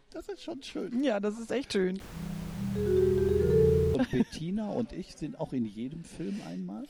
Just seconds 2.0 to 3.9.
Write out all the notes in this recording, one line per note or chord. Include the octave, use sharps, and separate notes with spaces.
E3 G3
E2
B2 G3
E2 G#4
F#4
B2 G3 G4
E2 G4
G#4
C#3 F3 A#4
A4
E2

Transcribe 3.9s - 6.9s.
Und Bettina und ich sind auch in jedem Film einmal.